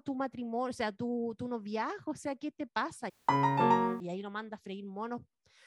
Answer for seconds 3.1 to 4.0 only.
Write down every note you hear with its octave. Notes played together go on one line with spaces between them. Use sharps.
C#3 B5
A#5
F#3 A#3 A5
A#5